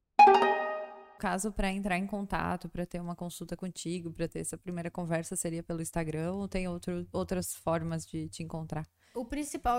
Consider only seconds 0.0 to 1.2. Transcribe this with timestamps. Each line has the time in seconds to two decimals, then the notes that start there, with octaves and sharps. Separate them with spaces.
0.19 G#5
0.27 G4
0.34 A#5
0.42 D#5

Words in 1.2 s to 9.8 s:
caso, para entrar em contato, para ter uma consulta contigo, para ter essa primeira conversa, seria pelo Instagram ou tem outro, outras formas de te encontrar? O principal